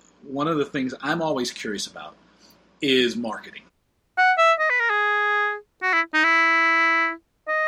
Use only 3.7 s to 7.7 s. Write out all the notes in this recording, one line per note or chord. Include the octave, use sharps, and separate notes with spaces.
F#5
E5
D#5
B4
A#4
G#4
F#4
E4
D#4
E4
D#5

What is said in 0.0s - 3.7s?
one of the things I'm always curious about is marketing.